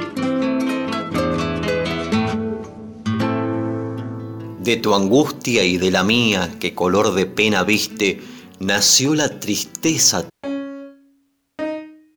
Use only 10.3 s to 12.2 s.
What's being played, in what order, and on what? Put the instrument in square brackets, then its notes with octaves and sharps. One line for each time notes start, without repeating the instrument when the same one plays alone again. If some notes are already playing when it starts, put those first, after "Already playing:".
[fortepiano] C#4
D#4